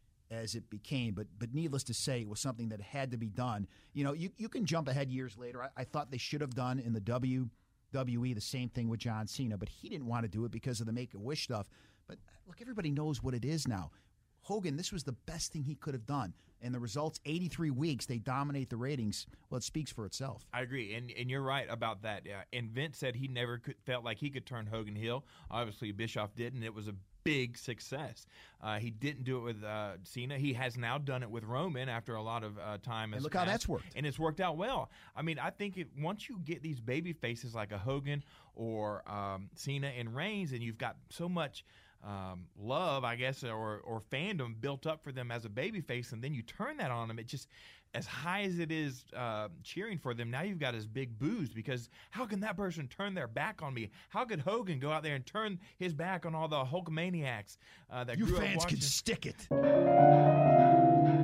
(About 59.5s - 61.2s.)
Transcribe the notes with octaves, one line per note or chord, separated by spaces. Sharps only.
C#3 C#5
D5
F3 D#5
F5
D3 F#5
F3 D#5
E5
C3 F5
E3
D3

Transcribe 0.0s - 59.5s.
as it became, but but needless to say, it was something that had to be done. You know, you, you can jump ahead years later. I, I thought they should have done in the WWE the same thing with John Cena, but he didn't want to do it because of the Make a Wish stuff. But uh, look, everybody knows what it is now. Hogan, this was the best thing he could have done. And the results 83 weeks, they dominate the ratings. Well, it speaks for itself. I agree, and and you're right about that. And Vince said he never could, felt like he could turn Hogan heel. Obviously, Bischoff did, and it was a big success. Uh, he didn't do it with uh, Cena. He has now done it with Roman after a lot of uh, time. Has look how that's worked. and it's worked out well. I mean, I think it, once you get these baby faces like a Hogan or um, Cena and Reigns, and you've got so much. Um, love, I guess, or or fandom built up for them as a babyface, and then you turn that on them. It just as high as it is uh, cheering for them, now you've got this big boost because how can that person turn their back on me? How could Hogan go out there and turn his back on all the Hulkamaniacs uh, that You grew up fans watching? can stick it.